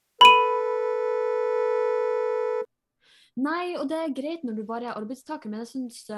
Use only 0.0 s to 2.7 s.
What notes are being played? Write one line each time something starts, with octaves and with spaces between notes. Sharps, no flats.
A4 B4 B5 D#7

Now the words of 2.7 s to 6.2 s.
Nei, og det er greit når du bare er arbeidstaker, men jeg syns